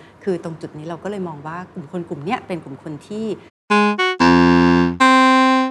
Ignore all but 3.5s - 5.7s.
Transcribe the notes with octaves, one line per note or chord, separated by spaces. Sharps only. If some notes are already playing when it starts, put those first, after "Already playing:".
G#3
F#4
F2
C4